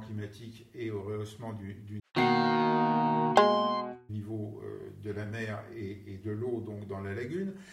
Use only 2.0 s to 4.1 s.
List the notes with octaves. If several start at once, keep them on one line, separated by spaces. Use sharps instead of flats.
B2 D#3 A#3 F#4 C7
G#3 C6